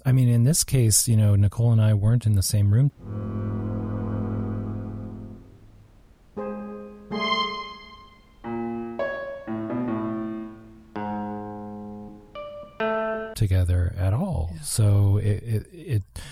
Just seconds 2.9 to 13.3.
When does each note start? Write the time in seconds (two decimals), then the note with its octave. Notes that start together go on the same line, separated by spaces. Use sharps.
3.00 F1 G#2
6.37 G#3 G#4 C5
7.11 G3 A3 G#4 C6
8.44 A#2
8.99 C#5
9.47 A2
9.70 B2
9.88 A2
10.96 G#2
12.35 D5
12.80 A3